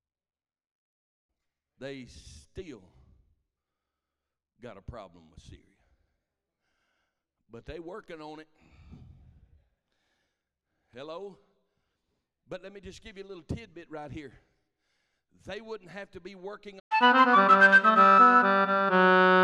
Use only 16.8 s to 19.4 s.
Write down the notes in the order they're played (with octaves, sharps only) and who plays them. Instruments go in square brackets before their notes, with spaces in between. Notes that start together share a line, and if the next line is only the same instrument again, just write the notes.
[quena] A5
[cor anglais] B3 [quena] B5
[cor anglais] C4 [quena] C6
[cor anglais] B3
[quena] D6
[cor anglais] G3
[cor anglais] G3 [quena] E6
[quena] G6
G6
[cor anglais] A3 [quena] E6
[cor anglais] G3 [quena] E6
[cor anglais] B3
G3
G3
F#3